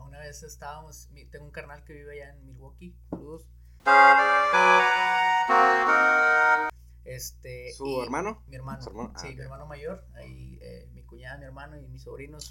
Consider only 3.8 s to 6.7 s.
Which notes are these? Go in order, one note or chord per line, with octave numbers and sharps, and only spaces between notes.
C#4 G#4 C5 F5
D5
F#3 B4 G#5 D6
F#5 A#5
A#3 C4 F#4
D#4 A#4 F#5